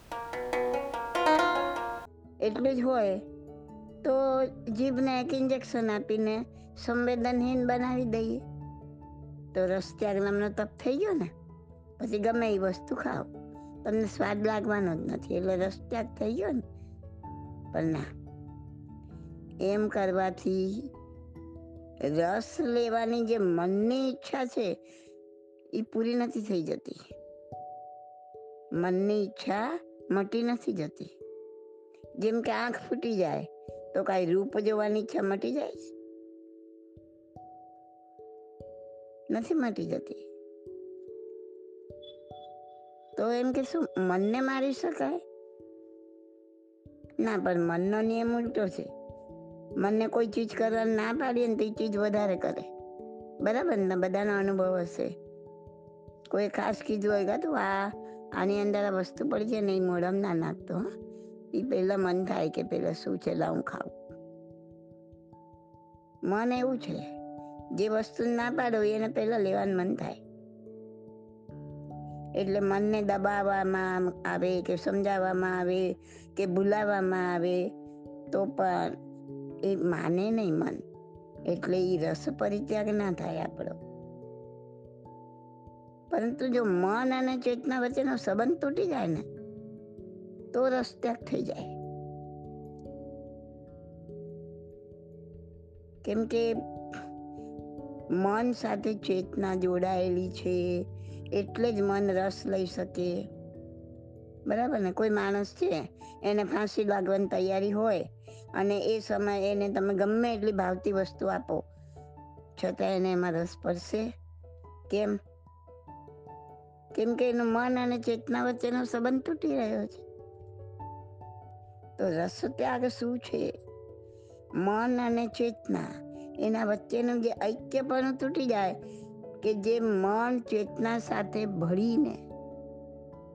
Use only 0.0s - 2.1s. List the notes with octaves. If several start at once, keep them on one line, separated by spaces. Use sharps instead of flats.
A#3
B2
B2
C#4
A#3
B2 F4
D#4
B2 F4
C#4
A#3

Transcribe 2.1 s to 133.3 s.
એટલું જ હોય, તો જીભને એક ઇન્જેક્શન આપીને સંવેદનહીન બનાવી દઈએ. તો રસત્યાગ નામનો તપ થઈ ગયો ને? પછી ગમે એ વસ્તુ ખાઓ. તમને સ્વાદ લાગવાનો જ નથી, એટલે રસત્યાગ થઈ ગયો ને? પણ ના. એમ કરવાથી રસ લેવાની જે મનની ઈચ્છા છે એ પૂરી નથી થઈ જતી. મનની ઈચ્છા મટી નથી જતી. જેમ કે આંખ ફૂટી જાય, તો કાંઈ રૂપ જોવાની ઈચ્છા મટી જાય? છે નથી મટી જતી. તો એમ કે શું, મનને મારી શકાય? ના, પણ મનનો નિયમ ઉલટો છે. મનને કોઈ ચીજ કરવા ના પાડીએ ને તો ચીજ વધારે કરે. બરાબર ને? બધાનો અનુભવ હશે. કોઈ ખાસ કીધું હોય કે તો આ, આની અંદર આ વસ્તુ પડી છે ને એ મોઢામાં ના નાખતો એ પહેલાં મન થાય કે પહેલાં શું છે, લાવું ખાવું. મન એવું છે. જે વસ્તુ ના પાડો એને પહેલાં લેવાનું મન થાય. એટલે મનને દબાવવામાં આવે કે સમજાવવામાં આવે કે ભૂલાવવામાં આવે તો પણ એ માને નહીં મન. એટલે એ રસ પરિત્યાગ ના થાય આપણો. પરંતુ જો મન અને ચેતના વચ્ચેનો સંબંધ તૂટી જાય ને, તો રસ ત્યાગ થઈ જાય. કેમ કે મન સાથે ચેતના જોડાયેલી છે, એટલે જ મન રસ લઈ શકે. બરાબર ને? કોઈ માણસ છે, એને ફાંસી લાગવાની તૈયારી હોય અને એ સમયે એને તમે ગમે એટલી ભાવતી વસ્તુ આપો, છતાં એને એમાં રસ પડશે? કેમ? કેમ કે એનું મન અને ચેતના વચ્ચેનો સંબંધ તૂટી રહ્યો છે. તો રસ ત્યાગ શું છે? મન અને ચેતના એના વચ્ચેનું જે ઐક્યપણું તૂટી જાય કે જે મન ચેતના સાથે ભળીને